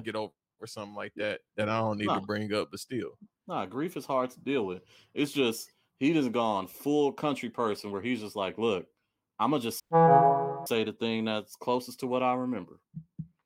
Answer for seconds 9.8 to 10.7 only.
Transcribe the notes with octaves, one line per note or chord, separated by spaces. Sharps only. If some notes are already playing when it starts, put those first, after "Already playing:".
E3
C#3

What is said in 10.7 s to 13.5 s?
say the thing that's closest to what I remember.